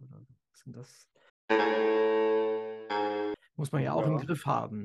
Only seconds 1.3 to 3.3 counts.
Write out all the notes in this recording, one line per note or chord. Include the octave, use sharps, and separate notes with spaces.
A2
G#2
A2
G#2